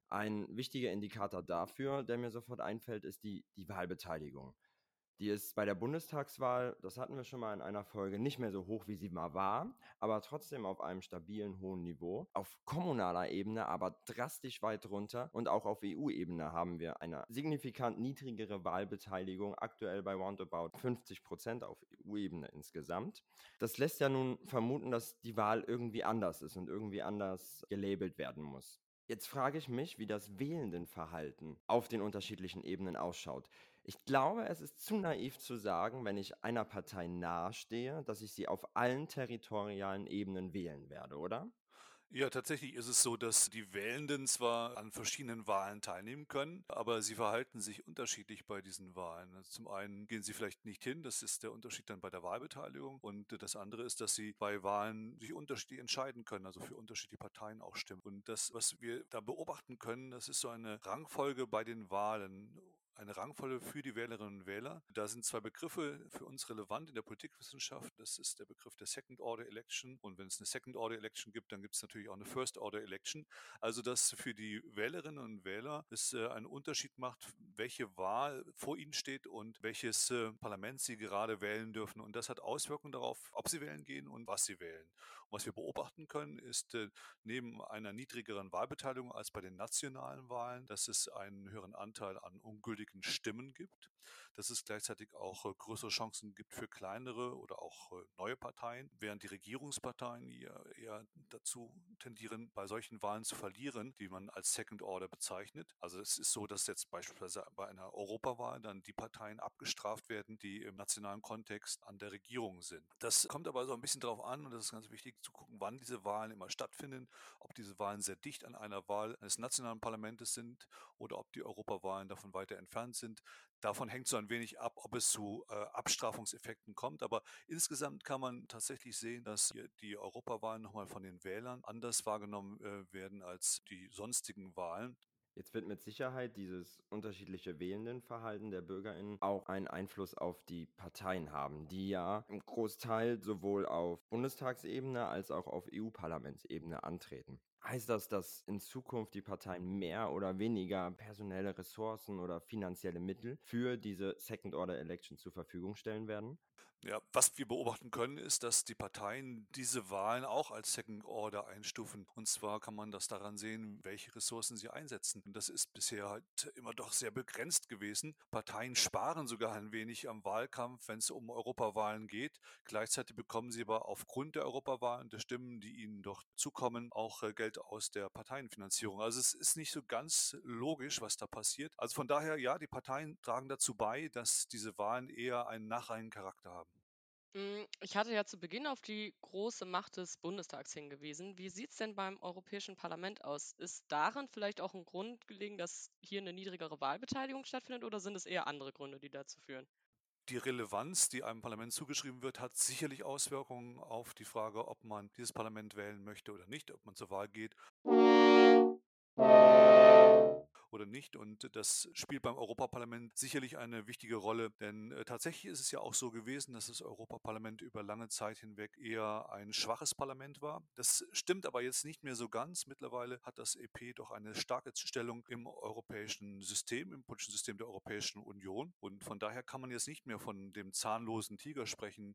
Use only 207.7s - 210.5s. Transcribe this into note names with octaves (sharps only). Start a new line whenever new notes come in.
A#3 D4 F#4
D2 C3 A3 A4 D#5